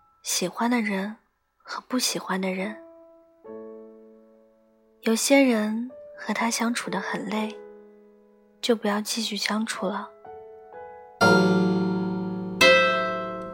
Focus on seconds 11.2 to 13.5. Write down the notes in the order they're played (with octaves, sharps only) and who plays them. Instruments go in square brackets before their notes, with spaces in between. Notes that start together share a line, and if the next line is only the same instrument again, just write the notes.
[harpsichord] A1 F#3 F5
[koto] C5 E5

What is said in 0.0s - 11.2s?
喜欢的人和不喜欢的人。有些人和他相处的很累，就不要继续相处了。